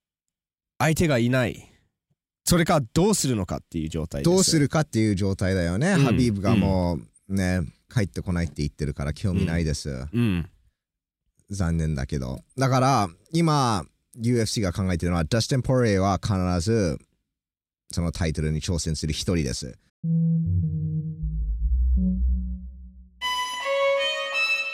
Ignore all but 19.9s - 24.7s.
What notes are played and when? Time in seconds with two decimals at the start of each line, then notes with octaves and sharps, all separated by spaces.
20.04 E3
20.46 F#2
20.62 D#3
21.22 A1
21.42 G#1
21.64 B1
21.97 F#3
22.16 B1
23.23 B5
23.62 C#5
23.98 D#5
24.34 E6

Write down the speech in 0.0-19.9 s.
相手がいない。それかどうするのかっていう状態です。どうするかっていう状態だよね。うんハビーブがもうね、帰ってこないって言ってるから興味ないです。うん。残念だけど。だから、今、UFC が考えてるのは、ダスティン・ポリエは必ず、そのタイトルに挑戦する一人です。